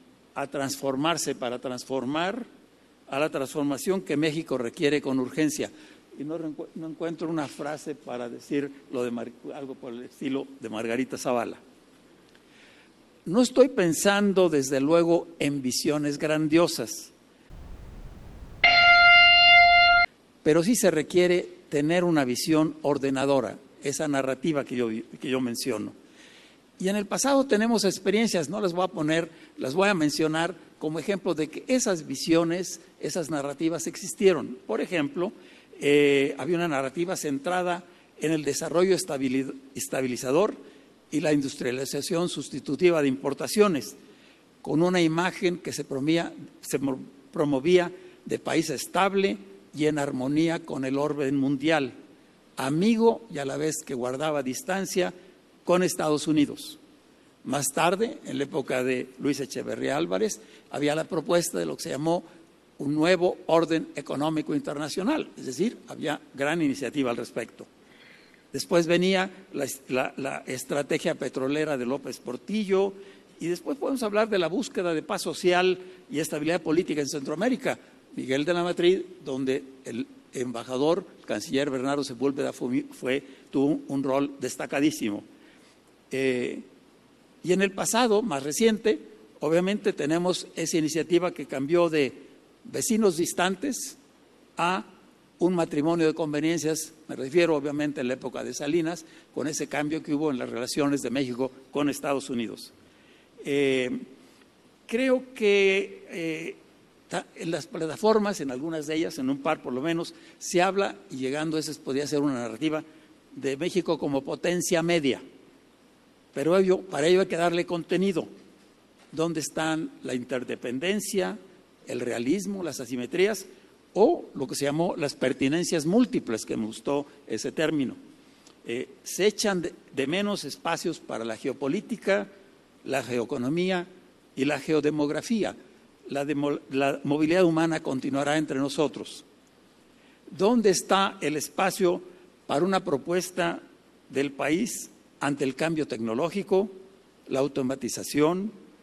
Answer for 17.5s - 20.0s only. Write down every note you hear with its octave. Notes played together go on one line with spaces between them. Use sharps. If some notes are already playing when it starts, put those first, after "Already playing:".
F5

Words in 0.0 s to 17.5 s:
a transformarse para transformar, a la transformación que México requiere con urgencia. Y no, encuentro una frase para decir lo de algo por el estilo de Margarita Zavala. No estoy pensando, desde luego, en visiones grandiosas